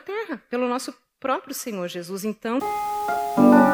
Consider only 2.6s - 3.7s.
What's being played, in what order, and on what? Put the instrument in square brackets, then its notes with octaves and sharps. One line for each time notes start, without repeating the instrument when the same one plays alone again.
[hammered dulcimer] G#4
F5
[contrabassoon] G1 [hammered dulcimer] G3
[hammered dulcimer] C#4 D4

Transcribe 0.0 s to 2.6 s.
terra, pelo nosso próprio Senhor Jesus. Então,